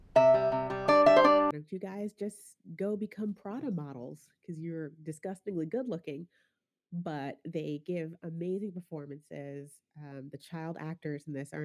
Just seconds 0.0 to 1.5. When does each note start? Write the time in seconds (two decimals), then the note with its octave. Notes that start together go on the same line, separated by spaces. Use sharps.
0.16 C3 E5
0.34 G3
0.52 C3
0.70 G3
0.88 D4 D5
1.06 G3 E5
1.16 C5
1.24 D4 D5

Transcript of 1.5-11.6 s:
don't you guys just go become Prada models? Because you're disgustingly good looking. But they give amazing performances. Um, the child actors in this are